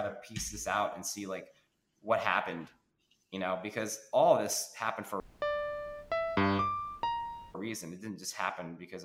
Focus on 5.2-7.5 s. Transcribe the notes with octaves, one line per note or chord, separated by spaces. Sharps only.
D5
E5
G2
D6
A#5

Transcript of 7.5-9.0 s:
a reason it didn't just happen because